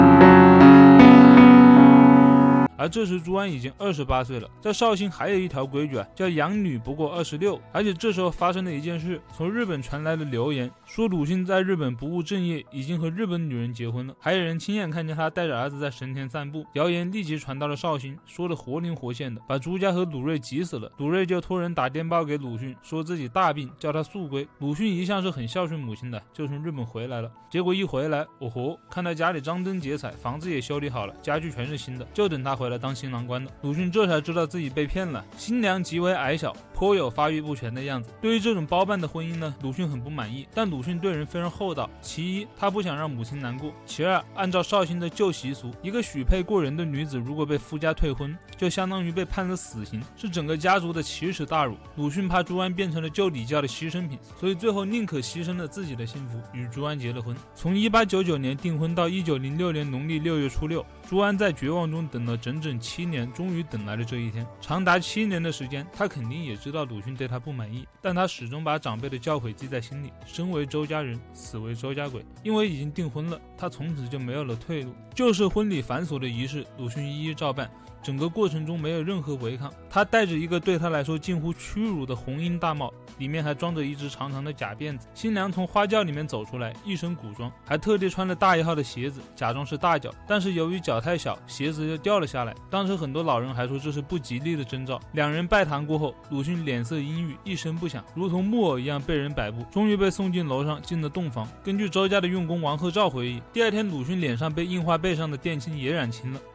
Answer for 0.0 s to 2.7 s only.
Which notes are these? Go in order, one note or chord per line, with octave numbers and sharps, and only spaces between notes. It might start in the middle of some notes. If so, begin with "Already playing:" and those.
Already playing: F2 C#3 F#3
F#3
C#3
B3
B3
C#3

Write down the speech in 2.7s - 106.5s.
而这时朱安已经二十八岁了。在绍兴还有一条规矩啊，叫养女不过二十六。而且这时候发生了一件事，从日本传来的流言说鲁迅在日本不务正业，已经和日本女人结婚了。还有人亲眼看见他带着儿子在神田散步。谣言立即传到了绍兴，说的活灵活现的，把朱家和鲁瑞急死了。鲁瑞就托。人打电报给鲁迅，说自己大病，叫他速归。鲁迅一向是很孝顺母亲的，就从日本回来了。结果一回来，哦豁，看到家里张灯结彩，房子也修理好了，家具全是新的，就等他回来当新郎官了。鲁迅这才知道自己被骗了，新娘极为矮小，颇有发育不全的样子。对于这种包办的婚姻呢，鲁迅很不满意。但鲁迅对人非常厚道，其一，他不想让母亲难过；其二，按照绍兴的旧习俗，一个许配过人的女子，如果被夫家退婚，就相当于被判了死刑，是整个家族的奇耻大辱。鲁迅怕朱安变成了旧礼教的牺牲品，所以最后宁可牺牲了自己的幸福，与朱安结了婚。从一八九九年订婚到一九零六年农历六月初六，朱安在绝望中等了整整七年，终于等来了这一天。长达七年的时间，他肯定也知知道鲁迅对他不满意，但他始终把长辈的教诲记在心里：生为周家人，死为周家鬼。因为已经订婚了，他从此就没有了退路。就是婚礼繁琐的仪式，鲁迅一一照办。整个过程中没有任何违抗，他戴着一个对他来说近乎屈辱的红缨大帽，里面还装着一只长长的假辫子。新娘从花轿里面走出来，一身古装，还特地穿了大一号的鞋子，假装是大脚，但是由于脚太小，鞋子就掉了下来。当时很多老人还说这是不吉利的征兆。两人拜堂过后，鲁迅脸色阴郁，一声不响，如同木偶一样被人摆布，终于被送进楼上，进了洞房。根据周家的用工王鹤照回忆，第二天鲁迅脸上被印花被上的靛青也染青了。